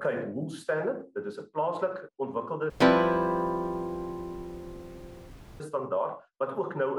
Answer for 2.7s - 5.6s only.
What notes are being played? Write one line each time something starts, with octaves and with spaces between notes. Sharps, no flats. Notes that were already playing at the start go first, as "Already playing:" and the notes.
F3 G3 C4 E4 B4